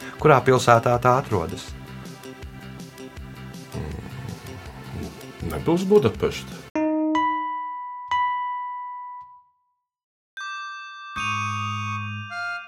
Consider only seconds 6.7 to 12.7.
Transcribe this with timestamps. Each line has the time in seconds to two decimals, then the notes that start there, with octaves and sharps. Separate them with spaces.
6.76 D#4
7.15 B5
8.11 B5
10.37 D6 G6
11.16 G#2 C#6 D#6 G6 D#7 F7
12.31 F5 F6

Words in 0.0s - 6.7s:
Kurā pilsētā tā atrodas? Nebūs Budapešta.